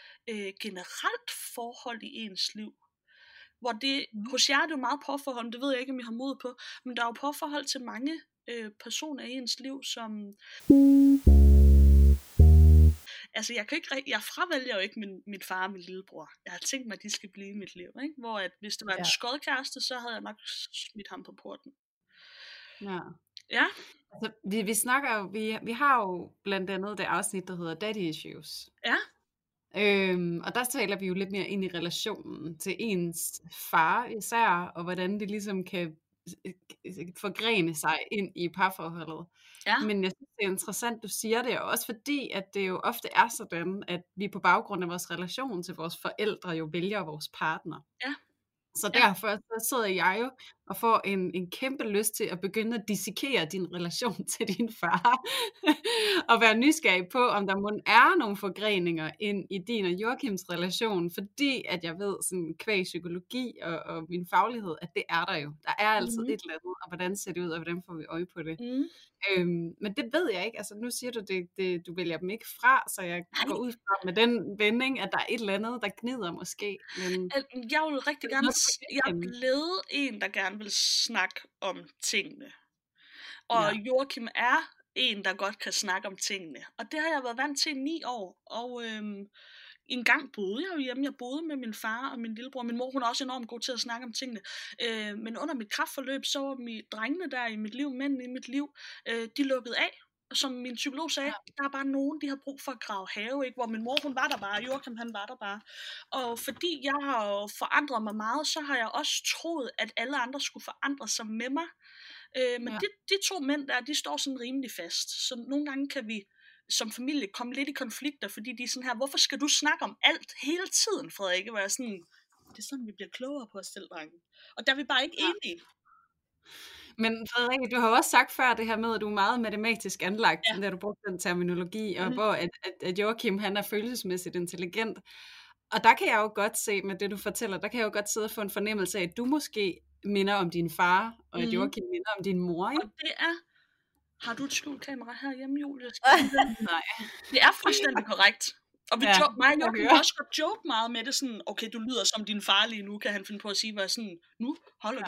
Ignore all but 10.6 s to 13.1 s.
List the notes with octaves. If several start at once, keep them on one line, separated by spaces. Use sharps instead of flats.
C#4
C#2
D#2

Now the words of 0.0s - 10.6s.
øh, generelt forhold i ens liv. Hvor det, Mm. hos jer er det jo meget påforhold, det ved jeg ikke, om I har mod på, men der er jo påforhold til mange øh, personer i ens liv, som,